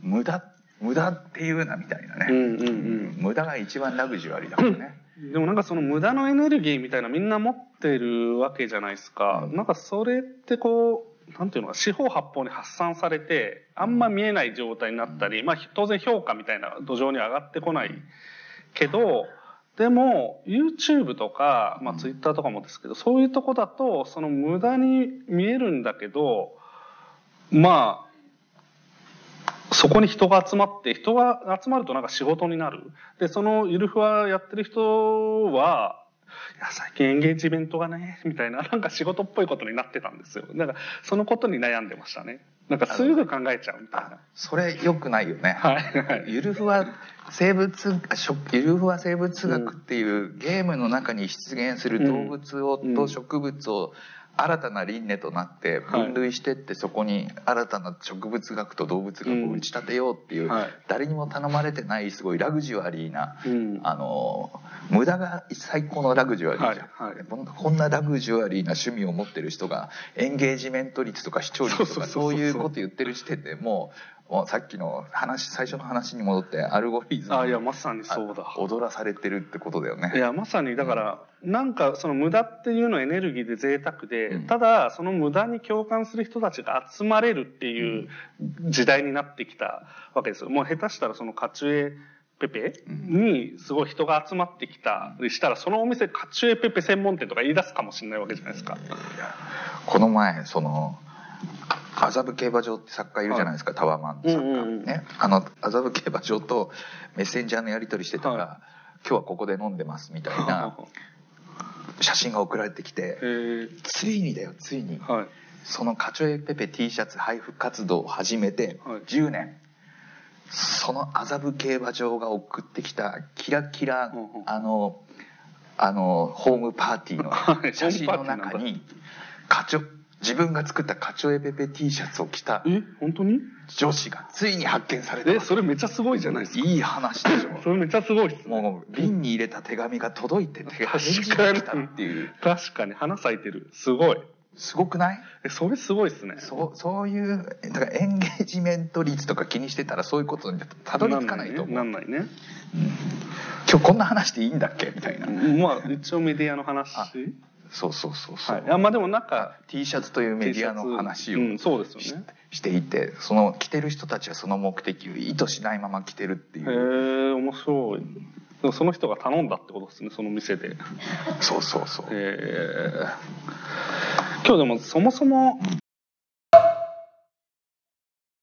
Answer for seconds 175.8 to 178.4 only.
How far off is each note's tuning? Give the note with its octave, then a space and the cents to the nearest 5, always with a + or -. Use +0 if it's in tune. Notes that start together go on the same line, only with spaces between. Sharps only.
E5 +25